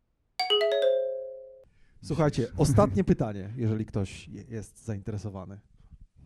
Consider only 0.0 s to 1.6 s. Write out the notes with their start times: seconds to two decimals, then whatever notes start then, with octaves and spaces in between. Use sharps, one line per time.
0.40 F#5
0.50 G#4
0.61 E5
0.72 C#5
0.82 C5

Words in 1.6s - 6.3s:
Słuchajcie, ostatnie pytanie, jeżeli ktoś je- jest zainteresowany.